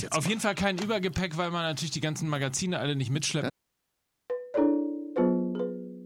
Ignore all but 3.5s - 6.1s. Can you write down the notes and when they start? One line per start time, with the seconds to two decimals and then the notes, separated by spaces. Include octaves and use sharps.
4.30 B4
4.54 D4 E4 G#4 A4 C#5 D5
5.16 F#3 B3 F4 G#4 B4 C5
5.55 G#4 B4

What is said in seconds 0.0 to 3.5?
jetzt Auf jeden Fall kein Übergepäck, weil man natürlich die ganzen Magazine alle nicht mitschleppen